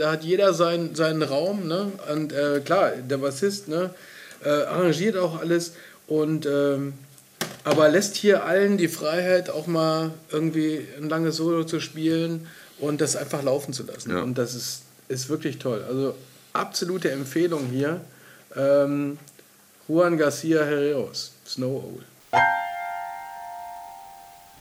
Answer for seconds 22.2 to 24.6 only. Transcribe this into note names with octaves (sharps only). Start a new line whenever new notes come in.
F5 G5 A5 A#5 G6 C7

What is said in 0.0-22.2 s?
Da hat jeder sein, seinen Raum. Ne? Und äh, klar, der Bassist ne? Äh, arrangiert auch alles. Und, ähm, aber lässt hier allen die Freiheit, auch mal irgendwie ein langes Solo zu spielen und das einfach laufen zu lassen. Ja. Und das ist, ist wirklich toll. Also absolute Empfehlung hier. Ähm, Juan Garcia Herreros, Snow Owl.